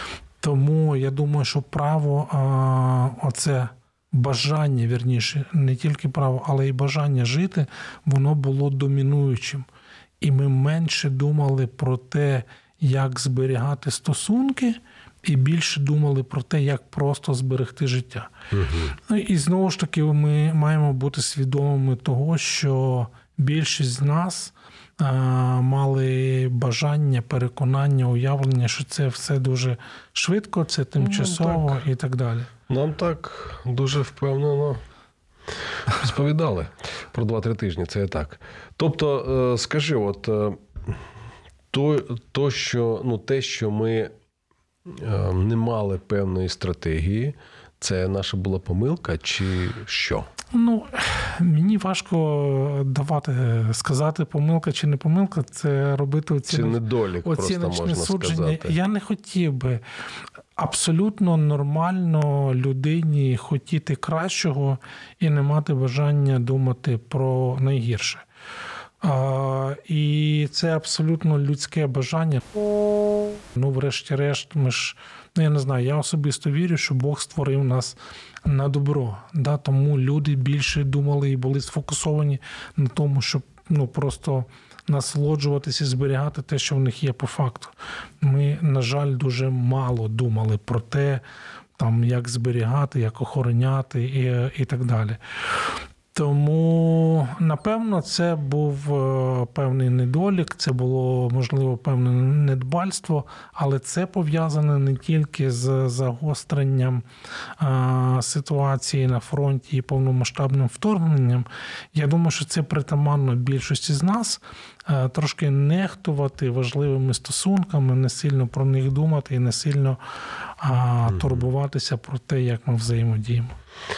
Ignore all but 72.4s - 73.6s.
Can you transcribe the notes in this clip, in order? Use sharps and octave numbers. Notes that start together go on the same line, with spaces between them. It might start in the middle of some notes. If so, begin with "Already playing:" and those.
G#3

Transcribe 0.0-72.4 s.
Тому я думаю, що право оце бажання, вірніше, не тільки право, але й бажання жити, воно було домінуючим. І ми менше думали про те, як зберігати стосунки, і більше думали про те, як просто зберегти життя. Угу. Ну і знову ж таки, ми маємо бути свідомими того, що більшість з нас а, мали бажання, переконання, уявлення, що це все дуже швидко, це тимчасово ну, і так далі. Нам так дуже впевнено. Розповідали про 2-3 тижні, це і так. Тобто, е, скажи, от то, то, що, ну, те, що ми Е, не мали певної стратегії. Це наша була помилка, чи що? Ну мені важко давати сказати, помилка чи не помилка, це робити оціночне, Чи недолік просто можна судження. сказати. Я не хотів би абсолютно нормально людині хотіти кращого і не мати бажання думати про найгірше. А, І це абсолютно людське бажання.